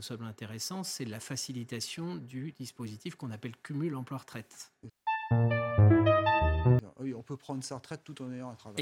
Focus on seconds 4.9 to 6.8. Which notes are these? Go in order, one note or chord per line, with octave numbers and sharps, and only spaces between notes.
A5
A#2
D5
G#2
E4
D#5
A5
D#2
B2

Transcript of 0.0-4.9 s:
semble intéressant, c'est la facilitation du dispositif qu'on appelle cumul emploi-retraite.